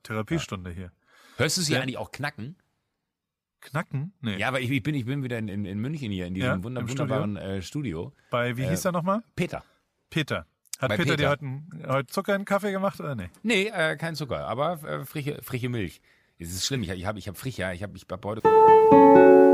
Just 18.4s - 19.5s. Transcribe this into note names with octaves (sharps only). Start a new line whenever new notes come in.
A4
A4
C#4
F#4